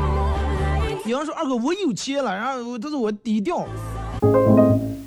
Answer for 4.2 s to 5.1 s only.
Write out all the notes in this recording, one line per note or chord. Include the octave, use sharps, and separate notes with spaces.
A1 G#4
C5
A2 G#3 C4
D#5
A1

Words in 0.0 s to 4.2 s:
有人说二哥我有钱了，然后但是我低调，